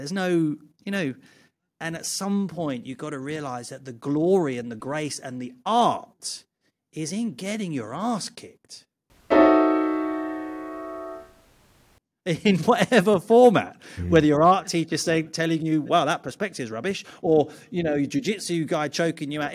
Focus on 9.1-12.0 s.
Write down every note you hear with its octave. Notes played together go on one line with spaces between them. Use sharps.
D#4 F#4 A4 C5 C#5 E5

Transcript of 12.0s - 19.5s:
in whatever format. Whether your art teacher saying telling you, "Wow, that perspective is rubbish," or you know, your jujitsu guy choking you out.